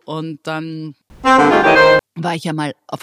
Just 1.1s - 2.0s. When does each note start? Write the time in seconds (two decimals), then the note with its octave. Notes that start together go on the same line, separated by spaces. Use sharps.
1.25 C4
1.37 G2 D3 A#3 B3
1.50 G3 A3 D#4 F4 G4 G#4
1.63 D#3 E3 A3 G4 C#5 D#5
1.75 D#3 C5